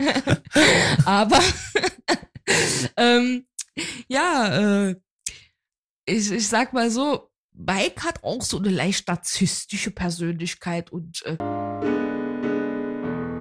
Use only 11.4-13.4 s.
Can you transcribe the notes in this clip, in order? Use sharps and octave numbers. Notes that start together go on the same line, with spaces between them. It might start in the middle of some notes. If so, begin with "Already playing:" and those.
Already playing: G#2 G#3 D4 F4
D3 G#3 B3
D3 G#3 B3
E2 B2 A3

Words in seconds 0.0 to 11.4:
Aber ähm, ja, äh, ich, ich sag mal so, Mike hat auch so eine leicht narzisstische Persönlichkeit und äh,